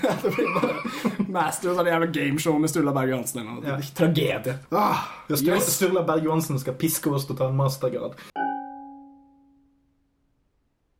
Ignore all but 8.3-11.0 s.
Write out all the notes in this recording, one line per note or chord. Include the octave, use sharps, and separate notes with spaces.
C#4 C5 C#5 G#5